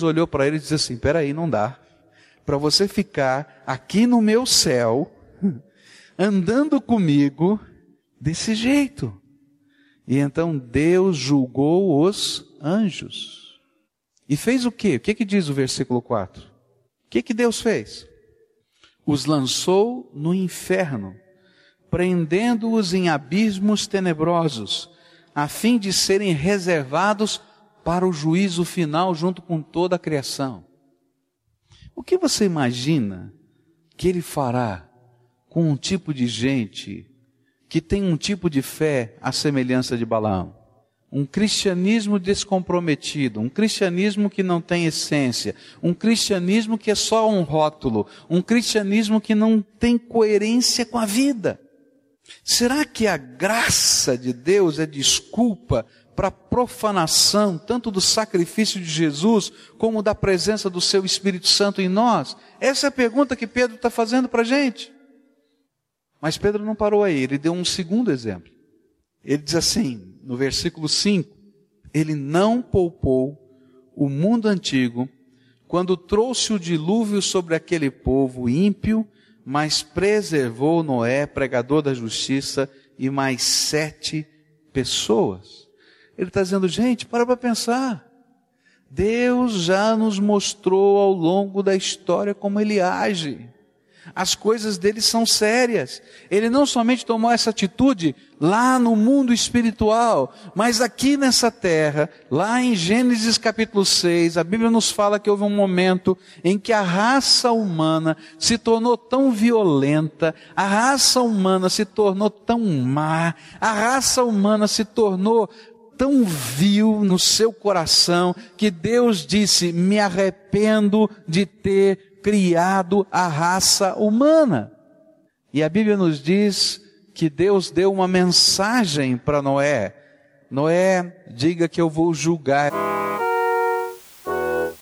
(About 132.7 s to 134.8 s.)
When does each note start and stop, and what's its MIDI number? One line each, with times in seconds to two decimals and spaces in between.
132.71 133.14 43
132.71 133.14 52
132.71 133.14 56
133.18 133.92 66
133.18 133.92 70
134.27 134.64 40
134.27 134.64 66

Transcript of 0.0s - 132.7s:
olhou para ele e disse assim: peraí, não dá. Para você ficar aqui no meu céu, andando comigo desse jeito. E então Deus julgou os anjos. E fez o quê? O que, que diz o versículo 4? O que, que Deus fez? Os lançou no inferno, prendendo-os em abismos tenebrosos, a fim de serem reservados para o juízo final junto com toda a criação. O que você imagina que ele fará com um tipo de gente que tem um tipo de fé à semelhança de Balaão. Um cristianismo descomprometido, um cristianismo que não tem essência, um cristianismo que é só um rótulo, um cristianismo que não tem coerência com a vida. Será que a graça de Deus é desculpa para a profanação tanto do sacrifício de Jesus como da presença do seu Espírito Santo em nós? Essa é a pergunta que Pedro está fazendo para a gente. Mas Pedro não parou aí, ele deu um segundo exemplo. Ele diz assim, no versículo 5: Ele não poupou o mundo antigo quando trouxe o dilúvio sobre aquele povo ímpio, mas preservou Noé, pregador da justiça, e mais sete pessoas. Ele está dizendo, gente, para para pensar. Deus já nos mostrou ao longo da história como ele age. As coisas dele são sérias. Ele não somente tomou essa atitude lá no mundo espiritual, mas aqui nessa terra, lá em Gênesis capítulo 6, a Bíblia nos fala que houve um momento em que a raça humana se tornou tão violenta, a raça humana se tornou tão má, a raça humana se tornou tão vil no seu coração que Deus disse: Me arrependo de ter criado a raça humana. E a Bíblia nos diz que Deus deu uma mensagem para Noé. Noé, diga que eu vou julgar